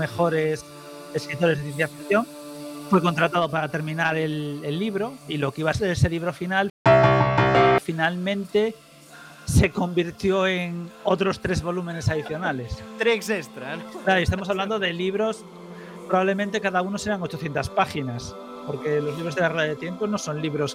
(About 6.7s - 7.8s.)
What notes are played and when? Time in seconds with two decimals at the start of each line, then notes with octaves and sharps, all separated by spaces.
6.86 C2 E5
7.03 C2
7.20 C2
7.38 C2
7.55 C3 F5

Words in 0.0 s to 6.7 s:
mejores escritores de ciencia ficción. Fue contratado para terminar el, el libro y lo que iba a ser ese libro final